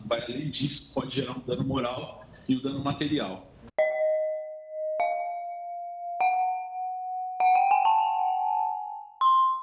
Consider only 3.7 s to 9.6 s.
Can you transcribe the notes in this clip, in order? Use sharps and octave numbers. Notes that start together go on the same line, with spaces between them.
D#5
F5
F#5
F#5
G5
G#5
A5
C6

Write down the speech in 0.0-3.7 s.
Vai além disso, pode gerar um dano moral e um dano material.